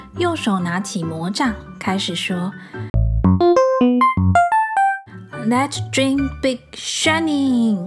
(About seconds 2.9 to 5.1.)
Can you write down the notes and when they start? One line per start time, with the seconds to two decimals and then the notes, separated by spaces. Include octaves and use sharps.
2.94 A1
3.24 F#2
3.41 F4
3.56 C5
3.81 B3
4.01 C6
4.17 F#2
4.35 F5
4.52 A5
4.77 G5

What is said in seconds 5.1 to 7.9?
：“Let's dream big, shining.